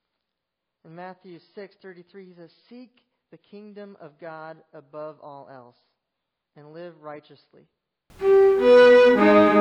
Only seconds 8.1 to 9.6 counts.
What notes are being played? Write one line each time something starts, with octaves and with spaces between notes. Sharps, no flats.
G4
B3 B4
G#3 D#4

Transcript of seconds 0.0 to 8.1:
In Matthew 6:33 he says, "Seek the kingdom of God above all else and live righteously,